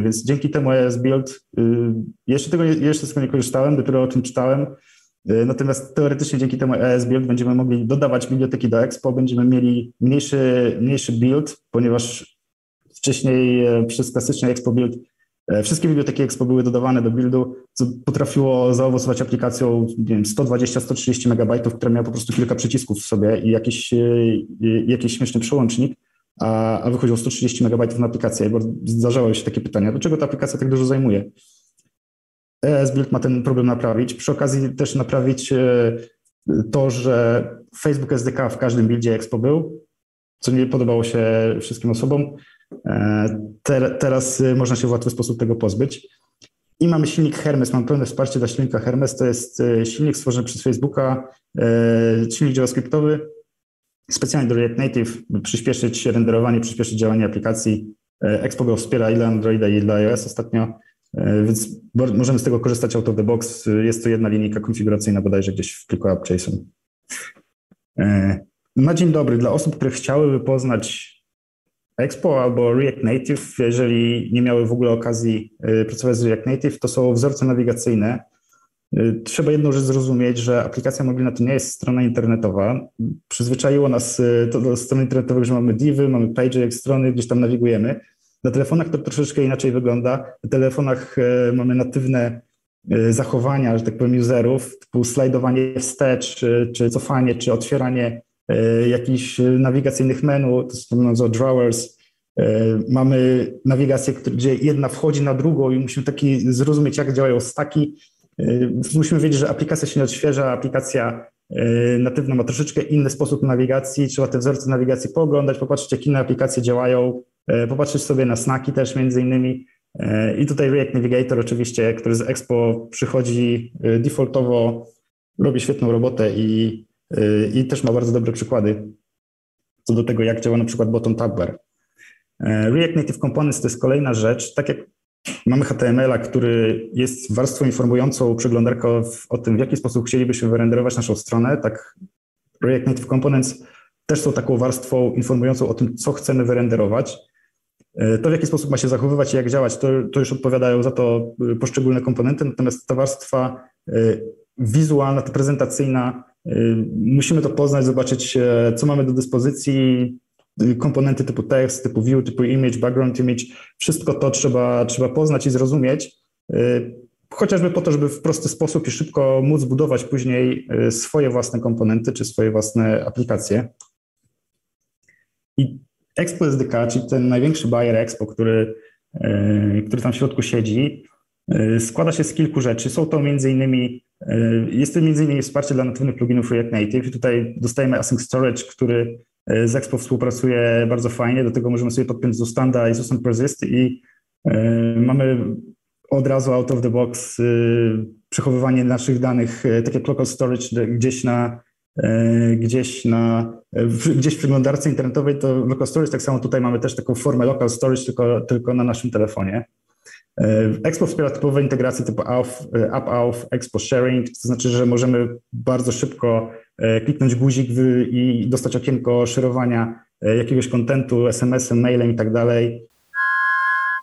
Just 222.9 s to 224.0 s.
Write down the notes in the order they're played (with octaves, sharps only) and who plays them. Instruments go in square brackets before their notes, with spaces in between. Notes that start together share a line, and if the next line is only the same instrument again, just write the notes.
[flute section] C6 F6 F#6 G#6